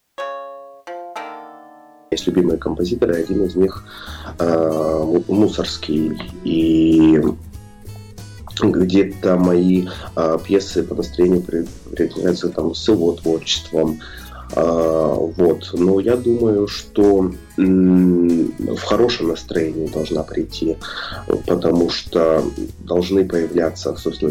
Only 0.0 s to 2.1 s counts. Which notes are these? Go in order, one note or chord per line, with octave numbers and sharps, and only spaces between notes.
C#3 C#5
F3
D3 D#3 A#3 A4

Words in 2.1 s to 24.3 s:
есть любимые композиторы, один из них э, мусорский. И где-то мои э, пьесы по настроению перекликаются там с его творчеством. А, вот. Но я думаю, что в хорошем настроении должна прийти, потому что должны появляться, собственно,